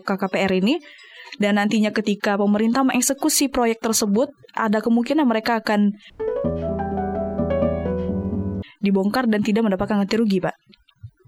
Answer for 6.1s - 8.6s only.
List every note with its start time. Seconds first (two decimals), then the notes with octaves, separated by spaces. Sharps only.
6.20 A4
6.28 B4
6.36 C#5
6.44 E2 D5
6.62 E5
6.68 G3
6.79 G5
6.91 G3
6.97 F#5
7.15 G3 E5
7.38 E2 D5
7.50 C#5
7.62 E2 D5
7.85 F#3 B4
8.09 G2
8.33 G2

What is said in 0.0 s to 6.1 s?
KKPR ini. dan nantinya ketika pemerintah mengeksekusi proyek tersebut ada kemungkinan mereka akan